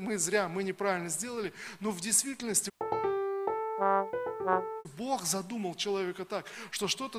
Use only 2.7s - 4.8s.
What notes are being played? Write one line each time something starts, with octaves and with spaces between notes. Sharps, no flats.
A4
A4
G4
A4
G3
B4
A4
G4
F#3
A4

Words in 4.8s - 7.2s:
Бог задумал человека так, что что-то